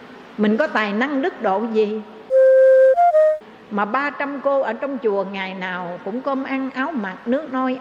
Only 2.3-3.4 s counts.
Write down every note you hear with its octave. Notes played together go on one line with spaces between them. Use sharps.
C5
F5
D#5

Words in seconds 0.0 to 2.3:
Mình có tài năng đức độ gì?